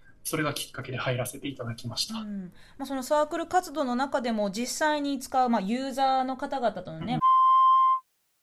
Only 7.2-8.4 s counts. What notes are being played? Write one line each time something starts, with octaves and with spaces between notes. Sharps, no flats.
C6